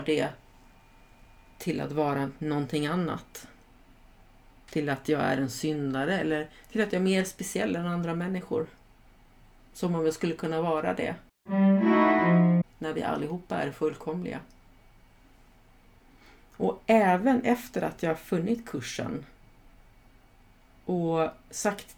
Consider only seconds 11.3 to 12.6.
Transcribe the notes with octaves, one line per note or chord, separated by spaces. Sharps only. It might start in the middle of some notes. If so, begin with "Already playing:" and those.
G3
A3 D#4 E4 F#4
F3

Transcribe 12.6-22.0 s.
när vi allihopa är fullkomliga. Och även efter att jag funnit kursen och sagt